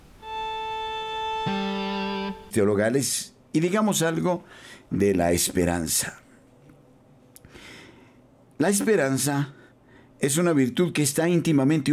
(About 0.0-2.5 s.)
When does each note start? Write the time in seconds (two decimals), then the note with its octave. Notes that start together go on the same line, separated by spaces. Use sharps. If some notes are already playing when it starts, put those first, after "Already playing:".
0.23 A4 A5
1.47 G3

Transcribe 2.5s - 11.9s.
teologales y digamos algo de la esperanza. La esperanza es una virtud que está íntimamente